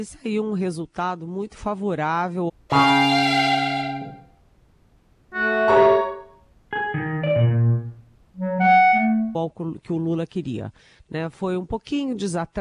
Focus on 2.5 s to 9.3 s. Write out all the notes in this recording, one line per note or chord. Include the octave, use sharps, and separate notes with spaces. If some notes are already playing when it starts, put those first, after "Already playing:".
C#3 F5 G5
A3 F#4
G4 C#5 A#5 C#6
G#4
D#3
D5
A#2
A#2
F#3
F#5
A3